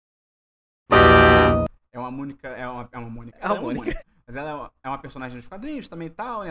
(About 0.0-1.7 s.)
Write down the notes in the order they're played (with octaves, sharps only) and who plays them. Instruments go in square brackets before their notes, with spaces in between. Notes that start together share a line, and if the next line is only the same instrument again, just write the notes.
[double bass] A#1 E2 [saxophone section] G2 B2 G4 [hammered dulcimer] D#5